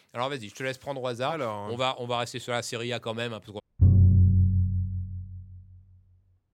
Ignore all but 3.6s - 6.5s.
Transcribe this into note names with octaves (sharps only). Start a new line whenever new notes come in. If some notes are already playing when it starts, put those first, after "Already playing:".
F1 F#2 B2 F#3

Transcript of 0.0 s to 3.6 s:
Alors vas-y, je te laisse prendre au hasard. Alors, On va, on va rester sur la série A quand même, hein, parce qu'on